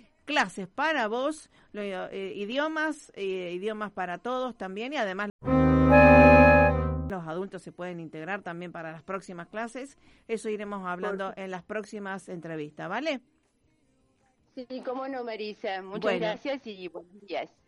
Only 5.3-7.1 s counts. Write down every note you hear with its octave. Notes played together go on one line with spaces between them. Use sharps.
D#2 B3 C4
D5 G#5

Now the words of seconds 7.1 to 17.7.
los adultos se pueden integrar también para las próximas clases. Eso iremos hablando en las próximas entrevistas, ¿vale? Sí, cómo no, Marisa. Muchas Bueno. gracias y buenos días.